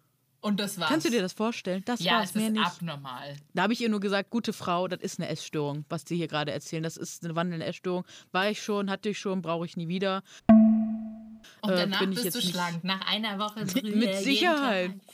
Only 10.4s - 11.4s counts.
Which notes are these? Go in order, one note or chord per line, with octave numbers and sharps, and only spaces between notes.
A3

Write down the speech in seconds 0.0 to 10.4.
Und das war's. Kannst du dir das vorstellen? Das ja, war es mir nicht. abnormal. Da habe ich ihr nur gesagt, gute Frau, das ist eine Essstörung, was sie hier gerade erzählen. Das ist eine wandelnde Essstörung. War ich schon, hatte ich schon, brauche ich nie wieder.